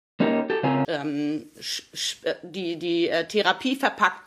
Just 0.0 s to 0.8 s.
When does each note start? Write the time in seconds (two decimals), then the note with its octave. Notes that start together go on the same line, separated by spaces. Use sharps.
0.20 A#3 C#4 D#4 G4 A#4
0.50 G4 A4
0.63 C#3 C4 C#4 F4 A#4 G#5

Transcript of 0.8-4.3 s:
ähm, die, die äh, Therapie verpackt